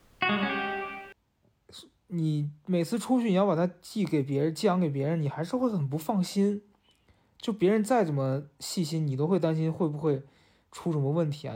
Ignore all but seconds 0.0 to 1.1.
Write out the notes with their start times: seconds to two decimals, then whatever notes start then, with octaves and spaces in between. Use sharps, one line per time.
0.22 F#4
0.29 G#3
0.36 G3
0.43 C#4
0.50 G4